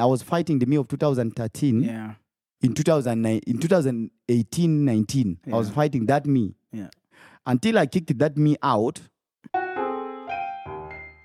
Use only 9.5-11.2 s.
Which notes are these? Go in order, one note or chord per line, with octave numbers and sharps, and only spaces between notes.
F#4
C4 G#4 A4
F5 G5 D#7
D#2
C7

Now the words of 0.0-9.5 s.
I was fighting the me of 2013 Yeah. in 2009 in 2018 19 i was fighting that me Yeah. until i kicked that me out